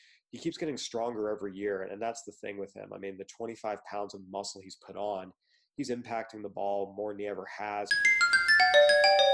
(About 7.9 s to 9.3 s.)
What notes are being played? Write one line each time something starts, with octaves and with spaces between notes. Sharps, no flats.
G#6
C7
F6
G6
A6
F#5
D5
G#6
G5
C#5